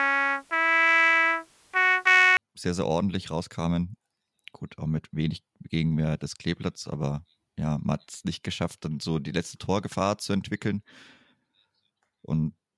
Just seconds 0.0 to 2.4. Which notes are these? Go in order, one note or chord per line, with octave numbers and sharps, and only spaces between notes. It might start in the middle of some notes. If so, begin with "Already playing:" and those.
Already playing: C#4
E4
F#4
F#4